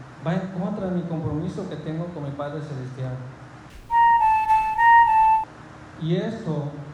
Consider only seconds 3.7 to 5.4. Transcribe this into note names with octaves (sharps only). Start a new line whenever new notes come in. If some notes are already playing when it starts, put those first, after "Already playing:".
A#5
A5
A5
A#5
A5